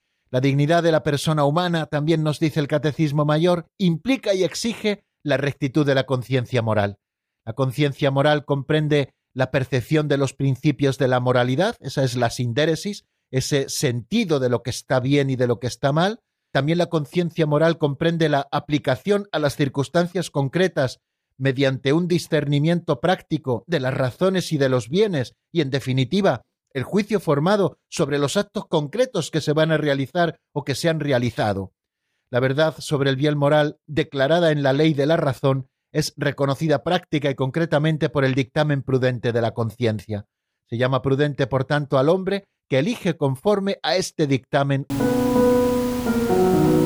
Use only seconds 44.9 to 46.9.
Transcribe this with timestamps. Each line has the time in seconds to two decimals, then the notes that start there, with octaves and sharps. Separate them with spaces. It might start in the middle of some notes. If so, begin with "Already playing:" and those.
Already playing: A#2 C#3 C#4
45.00 B3 B4
45.35 B3 B4
46.06 A#3 A#4
46.29 F#3 F#4
46.53 D#3 D#4
46.65 B3